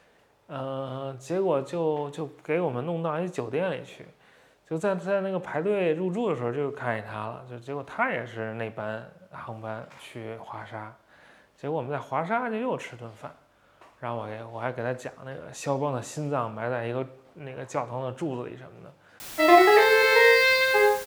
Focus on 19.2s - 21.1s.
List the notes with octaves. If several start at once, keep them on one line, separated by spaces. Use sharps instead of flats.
D#4 E5
F4
F#4
G#4
A4 C5
A4
A4
A#4
G#4